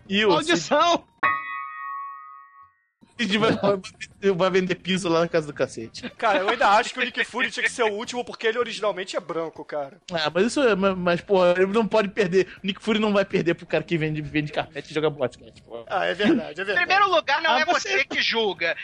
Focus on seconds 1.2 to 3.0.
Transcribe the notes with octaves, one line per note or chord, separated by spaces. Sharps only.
C#6 D#6 A#6 B6 D#7